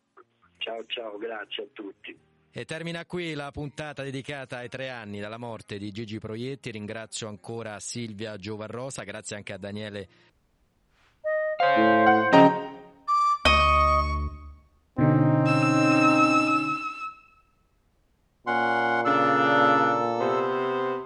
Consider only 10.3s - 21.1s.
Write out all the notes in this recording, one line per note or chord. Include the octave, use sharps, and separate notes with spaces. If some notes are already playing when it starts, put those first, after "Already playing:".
D#5
C5 C#5 F5
A2
F#5
C#3 F3 F#3 D#5 G5 A#5
D6
D2 D#5 C#6
B2 D3 C4 C#4 D#4
E6
A#2 C#4 F#5 C6
C#3 D4 A4 E6
C3 B3 C5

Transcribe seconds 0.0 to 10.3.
Ciao ciao, grazie a tutti. E termina qui la puntata dedicata ai tre anni dalla morte di Gigi Proietti. Ringrazio ancora Silvia Giovarrosa, grazie anche a Daniele